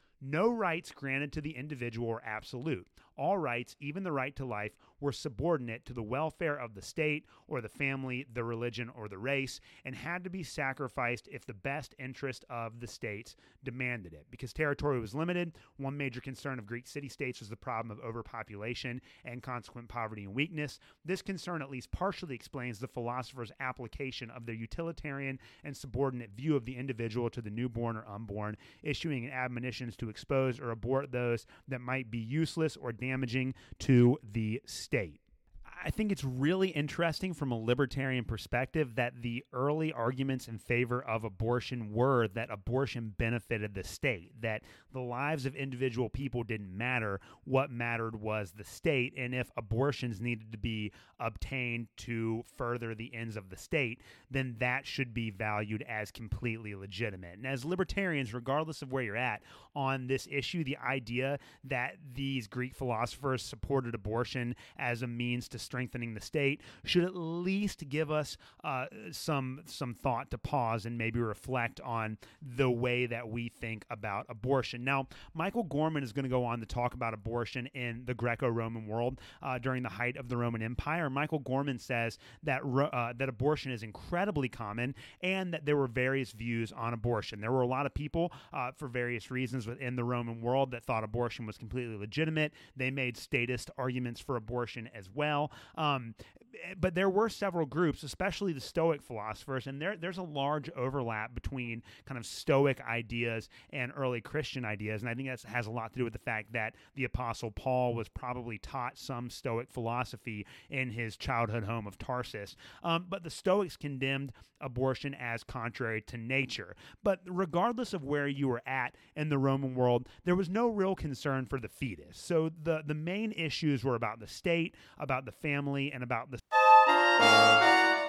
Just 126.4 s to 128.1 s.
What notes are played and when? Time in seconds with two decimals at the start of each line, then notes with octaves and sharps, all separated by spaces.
126.52 C5 D#5 A5
126.86 D4 F4 C5 A#5
127.19 A2 A#3 C#4 D#5 F5
127.60 E4 F#4 D5 F#5 A#5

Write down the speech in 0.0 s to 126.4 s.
No rights granted to the individual were absolute. All rights, even the right to life, were subordinate to the welfare of the state or the family, the religion, or the race, and had to be sacrificed if the best interest of the states demanded it. Because territory was limited, one major concern of Greek city states was the problem of overpopulation and consequent poverty and weakness. This concern at least partially explains the philosopher's application of their utilitarian and subordinate view of the individual to the newborn or unborn, issuing admonitions to expose or abort those that might be useless or damaging to the state. I think it's really interesting from a libertarian perspective that the early arguments in favor of abortion were that abortion benefited the state, that the lives of individual people didn't matter. What mattered was the state. And if abortions needed to be obtained to further the ends of the state, then that should be valued as completely legitimate. And as libertarians, regardless of where you're at on this issue, the idea that these Greek philosophers supported abortion as a means to strengthening the state should at least give us uh, some some thought to pause and maybe reflect on the way that we think about abortion. Now, Michael Gorman is going to go on to talk about abortion in the Greco-Roman world uh, during the height of the Roman Empire. Michael Gorman says that uh, that abortion is incredibly common and that there were various views on abortion. There were a lot of people uh, for various reasons within the Roman world that thought abortion was completely legitimate. They made statist arguments for abortion as well. Um, but there were several groups, especially the Stoic philosophers, and there there's a large overlap between kind of Stoic ideas and early Christian ideas, and I think that has a lot to do with the fact that the Apostle Paul was probably taught some Stoic philosophy in his childhood home of Tarsus. Um, but the Stoics condemned abortion as contrary to nature. But regardless of where you were at in the Roman world, there was no real concern for the fetus. So the the main issues were about the state, about the family and about the